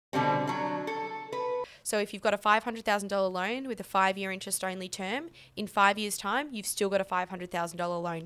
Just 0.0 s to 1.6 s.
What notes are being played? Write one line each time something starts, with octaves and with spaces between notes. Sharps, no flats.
B2 D3 G3 C4
F#3 D4
A4
B4